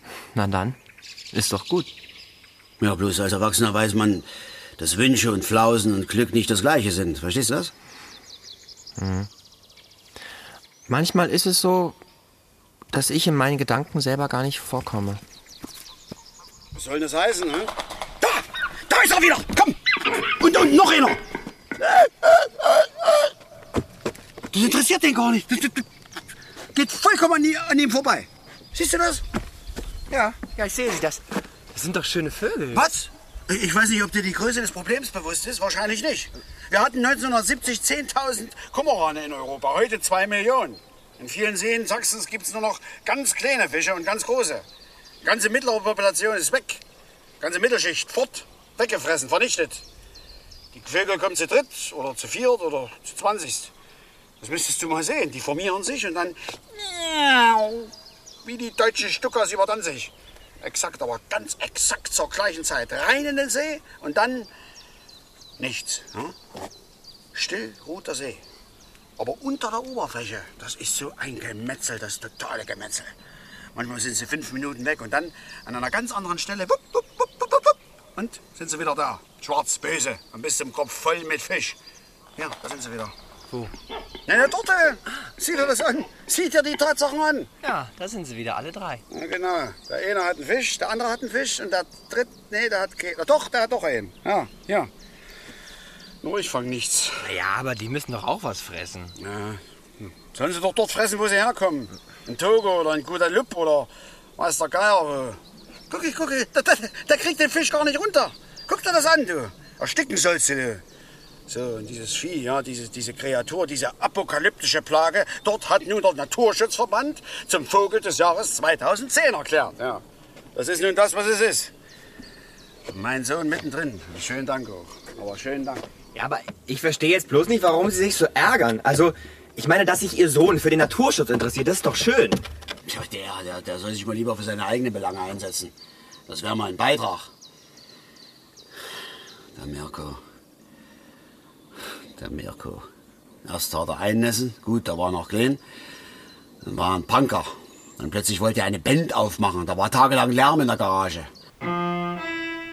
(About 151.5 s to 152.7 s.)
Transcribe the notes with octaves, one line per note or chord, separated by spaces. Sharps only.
F3
E4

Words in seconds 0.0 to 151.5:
Na dann, ist doch gut. Ja, bloß als Erwachsener weiß man, dass Wünsche und Flausen und Glück nicht das gleiche sind. Verstehst du das? Manchmal ist es so, dass ich in meinen Gedanken selber gar nicht vorkomme. Was soll das heißen, ne? Da! Da ist er wieder! Komm! Und, und noch einer! Das interessiert den gar nicht. Das, das geht vollkommen an, ihm vorbei. Siehst du das? Ja, ja, ich sehe sie. Das, das sind doch schöne Vögel. Was? Ich weiß nicht, ob dir die Größe des Problems bewusst ist. Wahrscheinlich nicht. Wir hatten 1970 10.000 Kormorane in Europa. Heute 2 Millionen. In vielen Seen Sachsens gibt es nur noch ganz kleine Fische und ganz große. Die ganze mittlere Population ist weg. Die ganze Mittelschicht fort. Weggefressen, vernichtet. Die Vögel kommen zu dritt oder zu viert oder zu zwanzigst. Das müsstest du mal sehen. Die formieren sich und dann wie die deutschen Stuckers über Danzig. Exakt, aber ganz exakt zur gleichen Zeit. Rein in den See und dann nichts. Hm? Still ruht der See. Aber unter der Oberfläche, das ist so ein Gemetzel, das totale Gemetzel. Manchmal sind sie fünf Minuten weg und dann an einer ganz anderen Stelle wupp, wupp, wupp, wupp, wupp, und sind sie wieder da. Schwarz, böse und bis zum Kopf voll mit Fisch. Ja, da sind sie wieder. Wo? Na, na dort, sieh dir das an. Sieh dir die Tatsachen an. Ja, da sind sie wieder, alle drei. Ja, genau. Der eine hat einen Fisch, der andere hat einen Fisch und der dritte, nee, der hat keinen. Doch, der hat doch einen. Ja, ja. Nur ich fang nichts. Ja, aber die müssen doch auch was fressen. Ja. hm. Sollen sie doch dort fressen, wo sie herkommen. In Togo oder in Guadeloupe oder weiß der Geier. Guck, ich, guck, ich, der, der, der kriegt den Fisch gar nicht runter. Guck dir das an, du. Ersticken sollst du, du. So, und dieses Vieh, ja, diese, diese Kreatur, diese apokalyptische Plage, dort hat nun der Naturschutzverband zum Vogel des Jahres 2010 erklärt. Ja. Das ist nun das, was es ist. Und Mein Sohn mittendrin. Schönen Dank auch. Aber schönen Dank. Ja, aber ich verstehe jetzt bloß nicht, warum sie sich so ärgern. Also, ich meine, dass sich ihr Sohn für den Naturschutz interessiert, das ist doch schön. Tja, der, der, der soll sich mal lieber für seine eigenen Belange einsetzen. Das wäre mal ein Beitrag. Der Mirko. Der Mirko. Erst hat er einnässen, gut, da war noch klein. Dann war er ein Punker. Dann plötzlich wollte er eine Band aufmachen. Da war tagelang Lärm in der Garage.